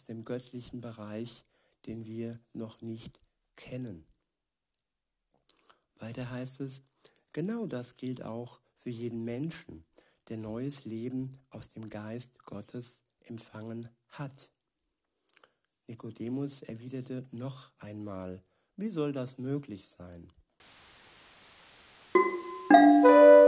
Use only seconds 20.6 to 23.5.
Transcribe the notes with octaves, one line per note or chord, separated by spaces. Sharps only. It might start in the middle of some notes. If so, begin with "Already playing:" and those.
F#4
D4 F5
B4 D5 D#5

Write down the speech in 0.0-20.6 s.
dem göttlichen Bereich, den wir noch nicht kennen. Weiter heißt es, genau das gilt auch für jeden Menschen, der neues Leben aus dem Geist Gottes empfangen hat. Nikodemus erwiderte noch einmal, wie soll das möglich sein?